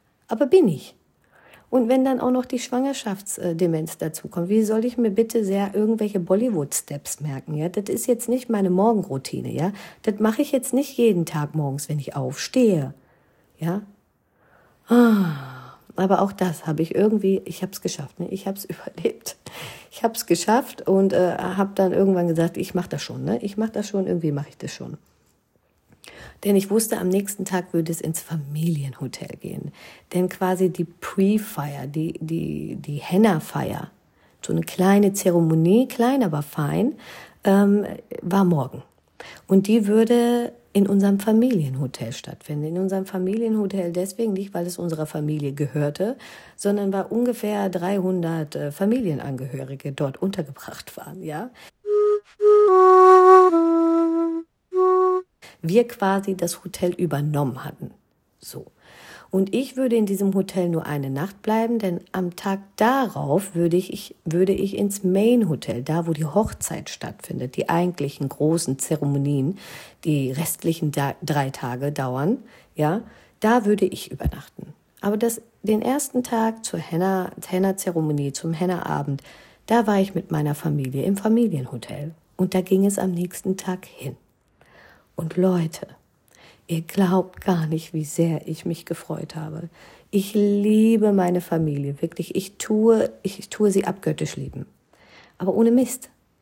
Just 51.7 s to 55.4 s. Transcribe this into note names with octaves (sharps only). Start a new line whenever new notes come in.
G#4
G#4
F#4
E4
F#4